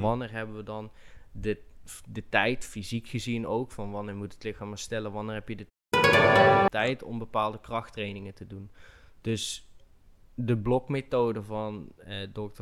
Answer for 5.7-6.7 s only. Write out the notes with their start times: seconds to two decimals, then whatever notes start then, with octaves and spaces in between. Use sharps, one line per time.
5.93 B4
6.04 C#5
6.13 A2 D5
6.35 G3